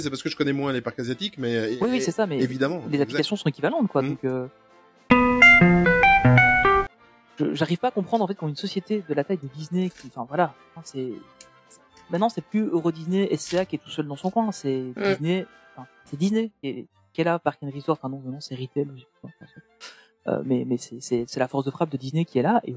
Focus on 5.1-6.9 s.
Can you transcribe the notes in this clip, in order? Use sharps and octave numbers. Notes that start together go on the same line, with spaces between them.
B3
F5
F3
B4
G5
B2
F#5
G4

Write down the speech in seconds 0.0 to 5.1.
C'est parce que je connais moins les parcs asiatiques, mais Oui, oui, c'est ça. Mais évidemment. les exact. applications sont équivalentes quoi Mhm. donc euh,